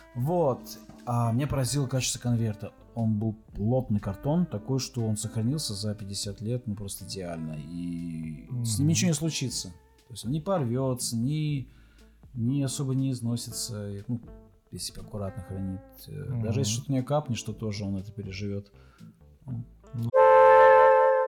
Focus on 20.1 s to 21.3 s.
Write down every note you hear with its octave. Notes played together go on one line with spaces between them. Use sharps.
A4 C5 D5